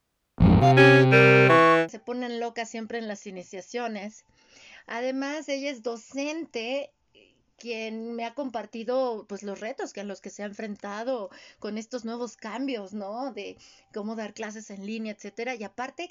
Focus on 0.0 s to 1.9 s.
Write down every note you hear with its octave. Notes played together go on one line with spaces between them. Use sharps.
A1 F2 G#2
C3 F5
C#4 G4
G3 A#4
E3 C#6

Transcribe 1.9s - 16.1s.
se ponen loca siempre en las iniciaciones. Además, ella es docente quien me ha compartido pues los retos que a los que se ha enfrentado con estos nuevos cambios, ¿no? De cómo dar clases en línea, etcétera. Y aparte,